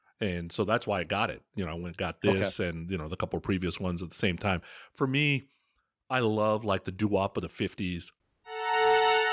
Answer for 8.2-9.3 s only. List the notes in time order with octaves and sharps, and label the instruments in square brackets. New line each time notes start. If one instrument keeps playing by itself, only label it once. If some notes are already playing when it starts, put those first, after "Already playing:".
[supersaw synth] A4 F#5 A#5